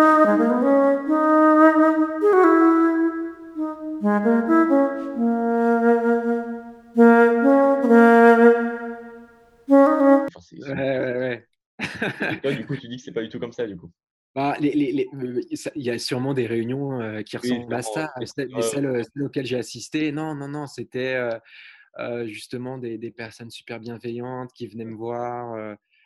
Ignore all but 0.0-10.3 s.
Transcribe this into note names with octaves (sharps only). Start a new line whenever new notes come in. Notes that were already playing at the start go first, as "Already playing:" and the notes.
Already playing: D#4
G#3
A#3
B3
C#4
D#4
G#4
F#4
E4
D#4
G#3
A#3
E4
C#4
A#3
A#3
C#4
B3
A#3
C#4
D#4
C#4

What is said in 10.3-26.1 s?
Enfin, c'est, ouais, ouais, ouais. et toi, du coup, tu dis que c'est pas du tout comme ça, du coup. Bah, les, les, euh, il y a sûrement des réunions euh, qui ressemblent à ça, mais euh, celles, auxquelles j'ai assisté, non, non, non, c'était justement des, des, personnes super bienveillantes qui venaient me voir,